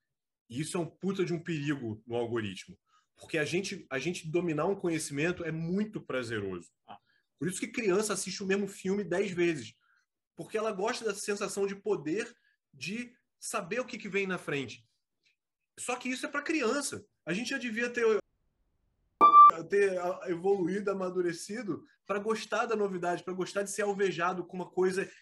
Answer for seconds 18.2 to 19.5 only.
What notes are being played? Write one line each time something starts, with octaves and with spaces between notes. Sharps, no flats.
D6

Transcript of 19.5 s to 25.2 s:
ter evoluído, amadurecido para gostar da novidade, para gostar de ser alvejado com uma coisa,